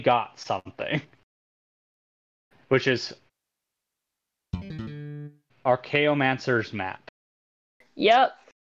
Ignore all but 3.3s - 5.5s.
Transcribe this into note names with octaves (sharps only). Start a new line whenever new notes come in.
F2
G3
D#3
A2
D3